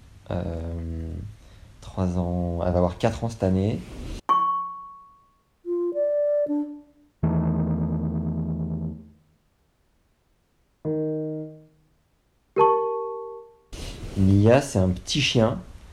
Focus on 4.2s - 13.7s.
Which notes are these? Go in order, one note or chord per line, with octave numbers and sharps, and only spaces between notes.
C#6
F4
D5
D4
E2 D#3 E3 A3
D#3
G4 A#4 A5 C#6